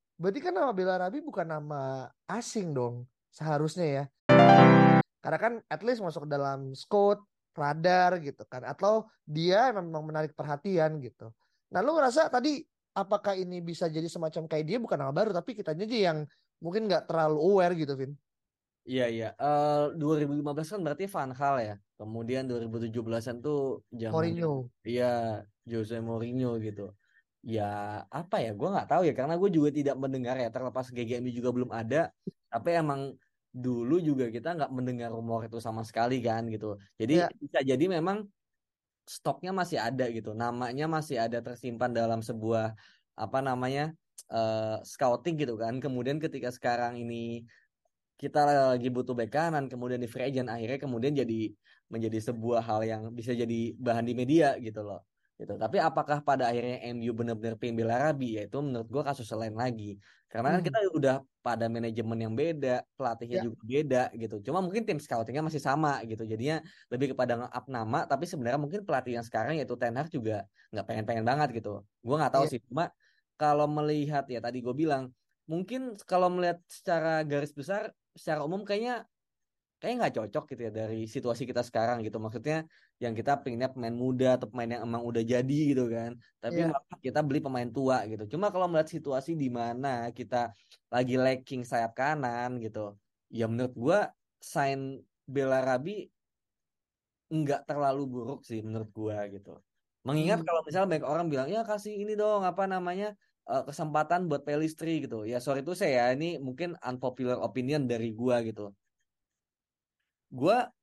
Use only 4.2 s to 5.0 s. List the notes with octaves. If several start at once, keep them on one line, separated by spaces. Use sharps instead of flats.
C3 E3 G3 D5
F5
G5
C3 E3 G3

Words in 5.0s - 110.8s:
Karena kan at least masuk dalam scout, radar gitu kan. Atau dia memang menarik perhatian gitu. Nah lu ngerasa tadi apakah ini bisa jadi semacam kayak dia bukan nama baru tapi kita aja yang mungkin nggak terlalu aware gitu Vin. Iya iya. Uh, 2015 kan berarti Van Gaal ya. Kemudian 2017-an tuh zaman Mourinho. Iya, Jose Mourinho gitu. Ya apa ya? Gue nggak tahu ya karena gue juga tidak mendengar ya. Terlepas GGMI juga belum ada. Tapi emang dulu juga kita nggak mendengar rumor itu sama sekali kan gitu. Jadi ya. bisa jadi memang stoknya masih ada gitu. Namanya masih ada tersimpan dalam sebuah apa namanya uh, scouting gitu kan. Kemudian ketika sekarang ini kita lagi butuh bek kanan kemudian di free agent akhirnya kemudian jadi menjadi sebuah hal yang bisa jadi bahan di media gitu loh. Gitu. Tapi apakah pada akhirnya MU benar-benar pengen Belarabi ya itu menurut gua kasus lain lagi. Karena kan Hmm. kita udah pada manajemen yang beda pelatihnya Ya. juga beda gitu. Cuma mungkin tim scoutingnya masih sama gitu. Jadinya lebih kepada nge-up nama tapi sebenarnya mungkin pelatih yang sekarang yaitu Ten Hag juga nggak pengen-pengen banget gitu. Gua nggak tahu Iya. sih. Cuma kalau melihat ya tadi gue bilang mungkin kalau melihat secara garis besar secara umum kayaknya kayaknya nggak cocok gitu ya dari situasi kita sekarang gitu maksudnya yang kita pengennya pemain muda atau pemain yang emang udah jadi gitu kan tapi Iya. malah kita beli pemain tua gitu cuma kalau melihat situasi di mana kita lagi lacking sayap kanan gitu ya menurut gua sign Belarabi nggak terlalu buruk sih menurut gua gitu mengingat Hmm. kalau misalnya banyak orang bilang ya kasih ini dong apa namanya eh, kesempatan buat Pelistri gitu. Ya sorry itu saya ya ini mungkin unpopular opinion dari gua gitu. Gue